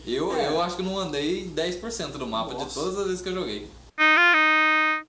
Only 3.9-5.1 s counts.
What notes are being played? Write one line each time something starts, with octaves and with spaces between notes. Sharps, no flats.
D#4
F4
D#4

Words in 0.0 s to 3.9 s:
Eu, É. eu acho que não andei 10% do mapa de Nossa. todas as vezes que eu joguei.